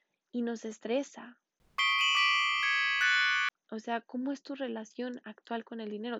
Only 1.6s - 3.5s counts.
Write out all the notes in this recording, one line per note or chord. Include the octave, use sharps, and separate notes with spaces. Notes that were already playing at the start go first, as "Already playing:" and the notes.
C#6 D#6 B6 C7 D7 G7
D#7 E7 F#7
D6 B6 D7
G#6 C#7
F#6 A6 C#7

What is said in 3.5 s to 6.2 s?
O sea, ¿cómo es tu relación actual con el dinero?